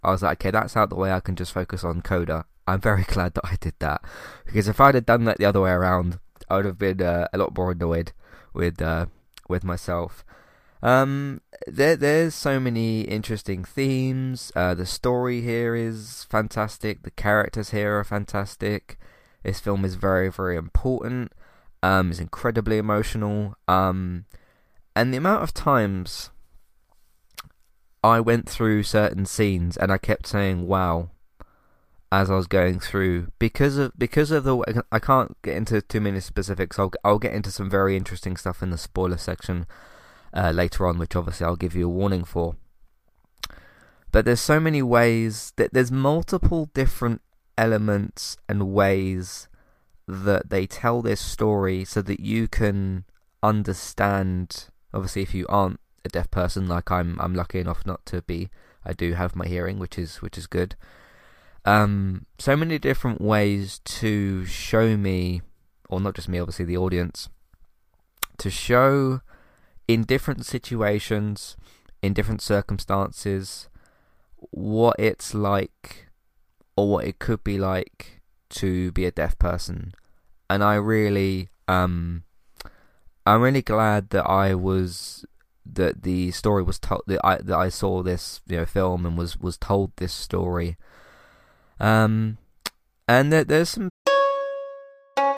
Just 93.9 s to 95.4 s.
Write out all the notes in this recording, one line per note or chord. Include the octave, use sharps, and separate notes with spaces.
C#5
C#4